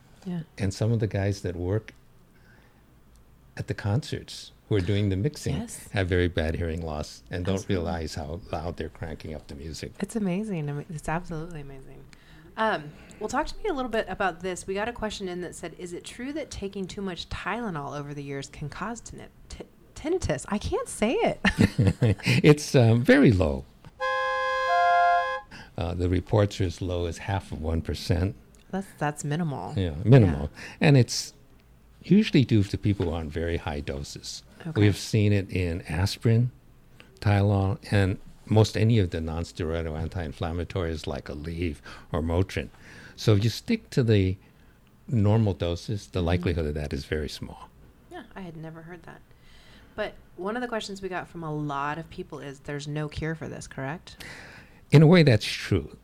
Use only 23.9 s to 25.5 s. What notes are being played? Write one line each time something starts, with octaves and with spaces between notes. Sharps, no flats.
C5 G#5
F5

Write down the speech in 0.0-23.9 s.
Yeah. And some of the guys that work at the concerts who are doing the mixing Yes. have very bad hearing loss and don't Absolutely. realize how loud they're cranking up the music. It's amazing. I mean, it's absolutely amazing. Um, well, talk to me a little bit about this. We got a question in that said, "Is it true that taking too much Tylenol over the years can cause tinni- tinnitus?" I can't say it. it's um, very low.